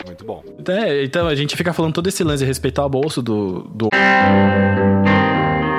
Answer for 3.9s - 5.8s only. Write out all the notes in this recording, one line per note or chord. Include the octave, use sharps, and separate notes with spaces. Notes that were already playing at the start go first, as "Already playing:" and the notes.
G3 C4
G2
G2
G2
D#3 C4
D#2
D#3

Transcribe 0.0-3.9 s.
Muito bom. É, então a gente fica falando todo esse lance de respeitar o bolso do, do